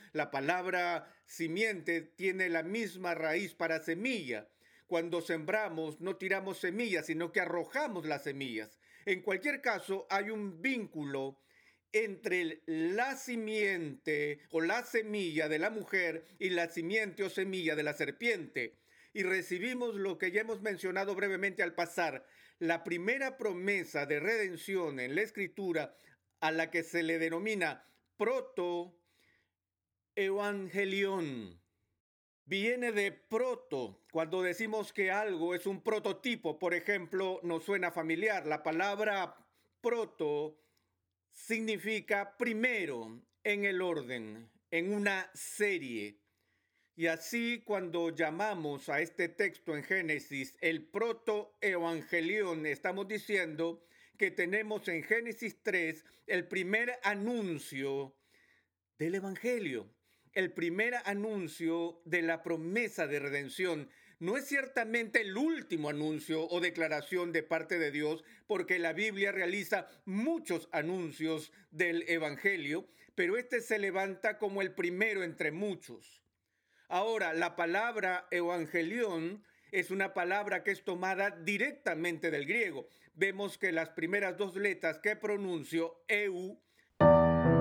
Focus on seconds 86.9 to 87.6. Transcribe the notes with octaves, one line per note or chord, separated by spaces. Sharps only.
E2 D5
C3 E3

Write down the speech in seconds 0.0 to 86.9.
La palabra simiente tiene la misma raíz para semilla. Cuando sembramos no tiramos semillas, sino que arrojamos las semillas. En cualquier caso, hay un vínculo entre la simiente o la semilla de la mujer y la simiente o semilla de la serpiente y recibimos lo que ya hemos mencionado brevemente al pasar, la primera promesa de redención en la escritura a la que se le denomina proto evangelión. Viene de proto. Cuando decimos que algo es un prototipo, por ejemplo, nos suena familiar. La palabra proto significa primero en el orden, en una serie. Y así cuando llamamos a este texto en Génesis el protoevangelión, estamos diciendo que tenemos en Génesis 3 el primer anuncio del Evangelio, el primer anuncio de la promesa de redención. No es ciertamente el último anuncio o declaración de parte de Dios, porque la Biblia realiza muchos anuncios del Evangelio, pero este se levanta como el primero entre muchos. Ahora, la palabra evangelión es una palabra que es tomada directamente del griego. Vemos que las primeras dos letras que pronuncio, eu,